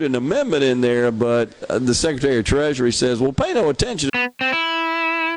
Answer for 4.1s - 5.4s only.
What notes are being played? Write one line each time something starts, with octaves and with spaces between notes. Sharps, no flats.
B3
C4
E4